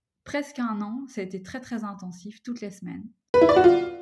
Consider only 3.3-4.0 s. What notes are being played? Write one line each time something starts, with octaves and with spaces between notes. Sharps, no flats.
B4
E4
D5
F#4
F4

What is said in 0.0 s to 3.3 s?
presque un an, ça a été très, très intensif, toutes les semaines